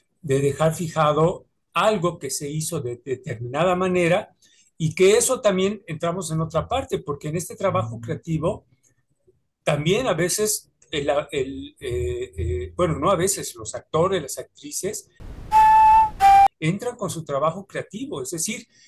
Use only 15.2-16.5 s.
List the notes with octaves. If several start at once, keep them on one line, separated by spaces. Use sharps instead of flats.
A5
G5